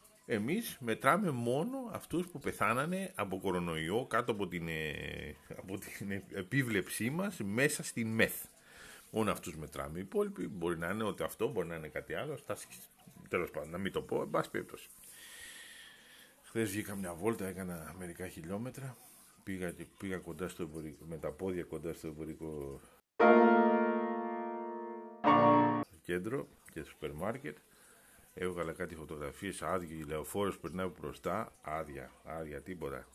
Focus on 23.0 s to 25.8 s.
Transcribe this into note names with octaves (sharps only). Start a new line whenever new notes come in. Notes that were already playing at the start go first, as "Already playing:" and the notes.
A3 A#3 F4 A#4 D#5 F5
A#1 D3 D5 A#5 C#6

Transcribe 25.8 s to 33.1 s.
κέντρο και σούπερ μάρκετ. Έβγαλα κάτι φωτογραφίες, άδεια, λεωφόρος περνάει από μπροστά, άδεια, άδεια, τίποτα.